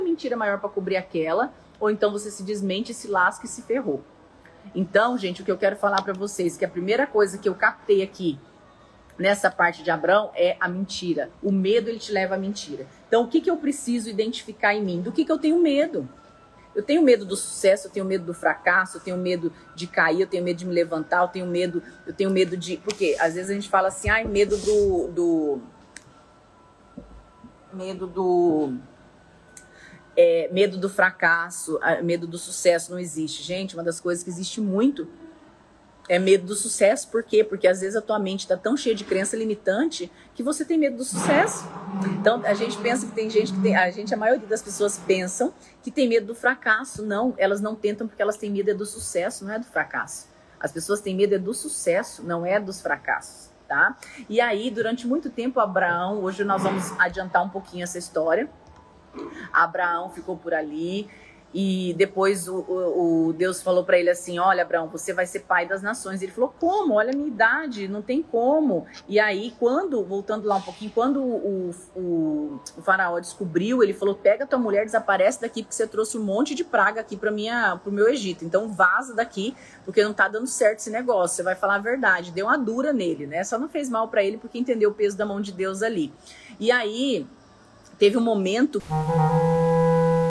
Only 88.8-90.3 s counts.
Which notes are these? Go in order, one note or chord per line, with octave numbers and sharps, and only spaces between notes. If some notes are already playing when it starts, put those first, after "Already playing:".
D#3
E3
D#3
E3